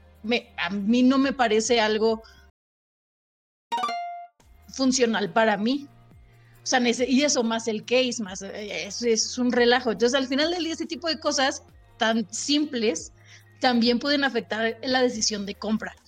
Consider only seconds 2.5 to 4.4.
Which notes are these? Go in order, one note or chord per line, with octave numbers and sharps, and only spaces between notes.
A#5
F#5
D6
F5